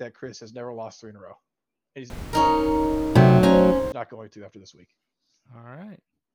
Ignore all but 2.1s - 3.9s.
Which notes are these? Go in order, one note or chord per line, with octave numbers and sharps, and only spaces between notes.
C#4 D#4 A#4
C3 F#3 A3
C#4 C5 G#5 A#5